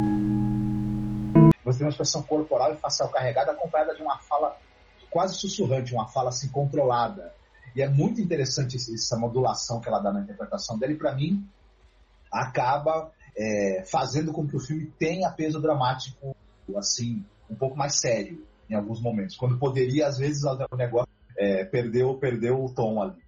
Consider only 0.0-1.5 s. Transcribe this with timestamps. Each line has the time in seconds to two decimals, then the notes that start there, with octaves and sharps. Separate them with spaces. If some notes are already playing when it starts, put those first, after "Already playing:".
Already playing: B2 G#3 D#4 G#5
1.35 D#3 A3 E4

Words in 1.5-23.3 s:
você tem uma expressão corporal e facial carregada acompanhada de uma fala quase sussurrante, uma fala assim controlada. E é muito interessante essa modulação que ela dá na interpretação dela e para mim acaba é, fazendo com que o filme tenha peso dramático assim um pouco mais sério em alguns momentos, quando poderia às vezes o negócio é, perdeu, perdeu o tom ali.